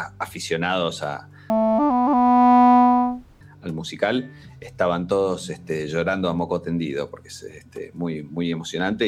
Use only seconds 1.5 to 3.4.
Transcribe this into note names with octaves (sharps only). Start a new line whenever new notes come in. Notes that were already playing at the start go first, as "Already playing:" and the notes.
Already playing: A3
D4
B3
D4
B3